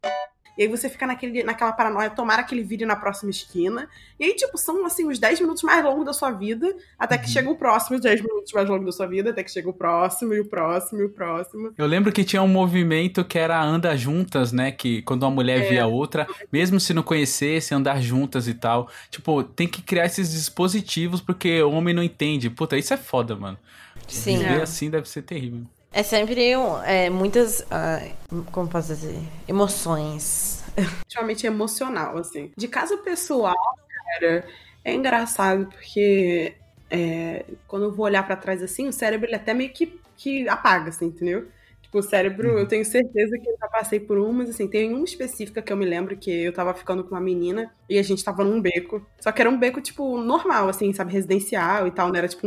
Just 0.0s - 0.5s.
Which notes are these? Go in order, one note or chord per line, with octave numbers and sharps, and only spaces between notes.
D5 F#5 B5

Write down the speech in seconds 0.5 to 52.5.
E aí você fica naquele, naquela paranoia, tomara que ele vire na próxima esquina. E aí, tipo, são assim, os 10 minutos mais longos da sua vida, até que chega o próximo, os 10 minutos mais longos da sua vida, até que chega o próximo, e o próximo, e o próximo. Eu lembro que tinha um movimento que era anda juntas, né? Que quando uma mulher É. via outra, mesmo se não conhecesse, andar juntas e tal. Tipo, tem que criar esses dispositivos porque o homem não entende. Puta, isso é foda, mano. Sim. Viver É. assim deve ser terrível. É sempre um- é, muitas. ah, como posso dizer? Emoções. extremamente emocional, assim. De caso pessoal, cara, é engraçado porque é, quando eu vou olhar pra trás assim, o cérebro ele até meio que, que apaga, assim, entendeu? Tipo, o cérebro, eu tenho certeza que eu já passei por umas, assim, tem uma específica que eu me lembro que eu tava ficando com uma menina e a gente tava num beco. Só que era um beco, tipo, normal, assim, sabe, residencial e tal, não era tipo